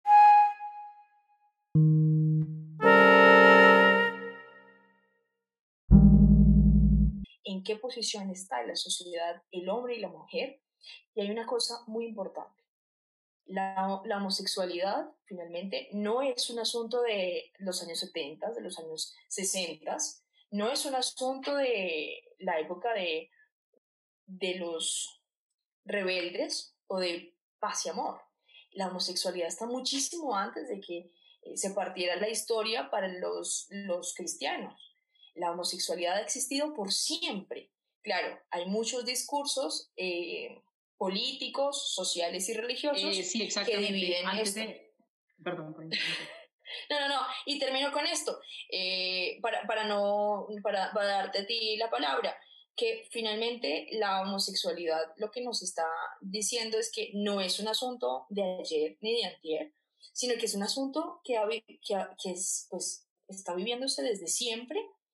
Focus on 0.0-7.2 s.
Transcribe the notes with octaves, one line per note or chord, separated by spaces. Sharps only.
G#5
D#3
C3 G3 C#4 A4 A#4
A#1 D#3 G3 G#3